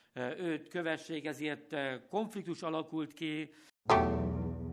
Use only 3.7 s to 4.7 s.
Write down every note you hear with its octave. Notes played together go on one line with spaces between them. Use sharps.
B1 E2 F#3 A3 G4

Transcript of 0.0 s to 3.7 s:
őt kövessék, ezért konfliktus alakult ki,